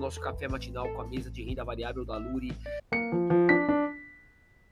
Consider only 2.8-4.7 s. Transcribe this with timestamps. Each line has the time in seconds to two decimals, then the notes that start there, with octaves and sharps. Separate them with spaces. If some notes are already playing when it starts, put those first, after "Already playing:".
2.92 A#3 C#7
3.12 F3
3.30 F3
3.49 D4 B6
3.69 D4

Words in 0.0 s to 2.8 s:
nosso café matinal com a mesa de renda variável da Luri